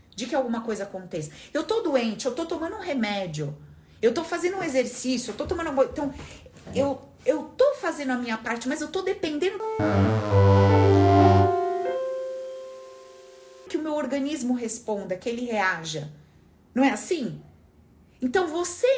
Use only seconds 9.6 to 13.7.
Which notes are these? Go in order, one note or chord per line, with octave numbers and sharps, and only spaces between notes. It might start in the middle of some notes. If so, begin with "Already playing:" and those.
Already playing: A4
G#2
G2
A2
G#2
G2 B4
B4
B4
A4
G4
F4
F4
F#4
C5